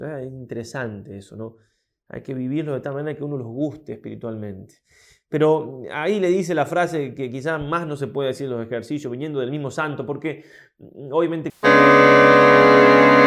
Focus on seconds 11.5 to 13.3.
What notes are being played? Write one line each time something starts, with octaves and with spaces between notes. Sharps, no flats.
C#3 G#3 B3 D4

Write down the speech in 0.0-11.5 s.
¿eh? Es interesante eso, ¿no? Hay que vivirlo de tal manera que uno los guste espiritualmente. Pero ahí le dice la frase que quizás más no se puede decir los ejercicios, viniendo del mismo santo, porque mm, obviamente